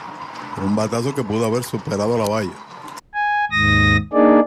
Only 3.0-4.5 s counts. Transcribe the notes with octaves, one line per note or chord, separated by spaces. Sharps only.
G#5
D#2 G#2 D#6 A#6
A#3 D4 D#4 G#4 D5